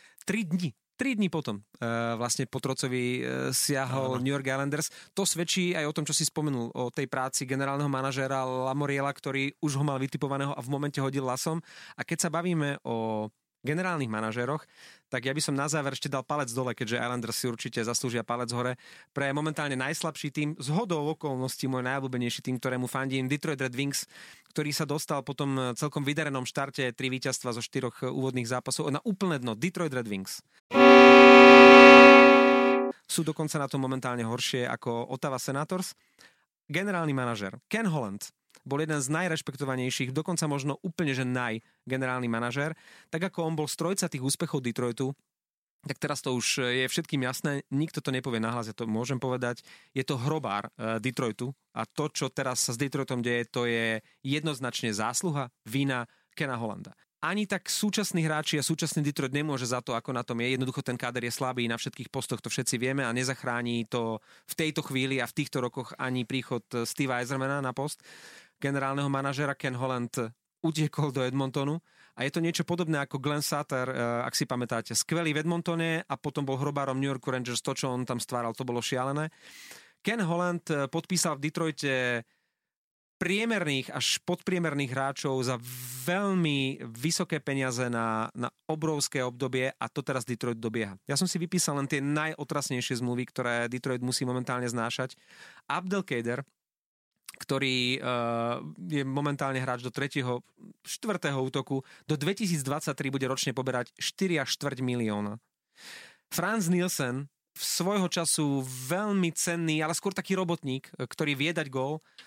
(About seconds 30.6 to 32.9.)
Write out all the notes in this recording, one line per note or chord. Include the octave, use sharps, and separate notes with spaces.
B3 C#4 G4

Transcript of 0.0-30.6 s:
tri dni 3 dní potom uh, vlastne po Trocovi uh, siahol no, no. New York Islanders. To svedčí aj o tom, čo si spomenul, o tej práci generálneho manažéra Lamoriela, ktorý už ho mal vytipovaného a v momente hodil lasom. A keď sa bavíme o generálnych manažéroch, tak ja by som na záver ešte dal palec dole, keďže Islanders si určite zaslúžia palec hore. Pre momentálne najslabší tým, z hodou okolností môj najobľúbenejší tým, ktorému fandím, Detroit Red Wings, ktorý sa dostal po tom celkom vydarenom štarte tri víťazstva zo štyroch úvodných zápasov na úplné dno. Detroit Red Wings